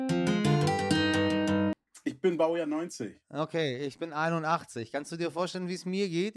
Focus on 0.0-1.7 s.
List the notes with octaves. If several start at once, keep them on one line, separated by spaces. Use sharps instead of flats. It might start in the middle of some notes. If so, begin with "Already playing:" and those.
Already playing: C4
F3
G#3
D3 F4
G2
G4
G2
G2 D#4
G2
G2
G2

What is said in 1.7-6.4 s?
Ich bin Baujahr 90. Okay, ich bin 81. Kannst du dir vorstellen, wie es mir geht?